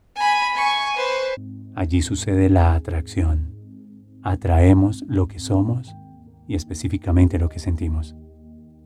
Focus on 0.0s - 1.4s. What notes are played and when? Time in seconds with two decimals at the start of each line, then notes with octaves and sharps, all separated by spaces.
0.16 G#5 B5
0.55 G#5 C#6
0.96 B4 C5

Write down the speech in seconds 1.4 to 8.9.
Allí sucede la atracción. Atraemos lo que somos y específicamente lo que sentimos.